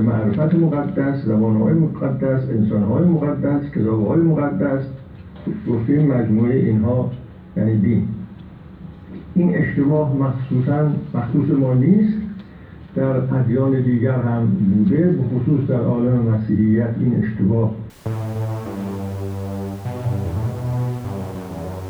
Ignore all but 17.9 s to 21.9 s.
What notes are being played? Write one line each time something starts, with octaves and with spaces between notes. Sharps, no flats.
A2
A2
G2
B2
G2
E2
A2
B2
G2
F#2
F#2
E2
F#2